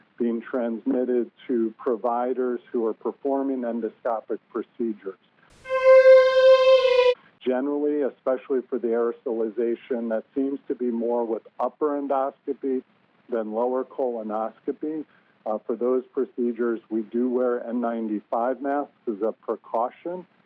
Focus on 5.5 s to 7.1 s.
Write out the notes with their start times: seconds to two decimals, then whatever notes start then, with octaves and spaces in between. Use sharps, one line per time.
5.63 C5
6.18 C5
6.72 B4